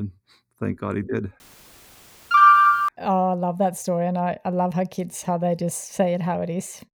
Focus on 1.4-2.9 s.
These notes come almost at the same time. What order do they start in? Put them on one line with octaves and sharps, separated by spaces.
F6 D6 G6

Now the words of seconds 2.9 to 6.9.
Oh, I love that story. And I, I love how kids, how they just say it how it is.